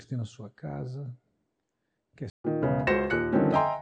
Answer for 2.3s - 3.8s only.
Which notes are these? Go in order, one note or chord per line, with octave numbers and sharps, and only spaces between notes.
A#2 D#3
E1 C#3 B3
C#2 F#4 C5 A#6 C#7 E7
D#2 A#2 F#6 C#7
G2 D3 D#3 F3 C4 C#4
D#5 E5 G5 G#5 A#5 C6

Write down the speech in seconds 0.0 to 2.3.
que tem na sua casa, quer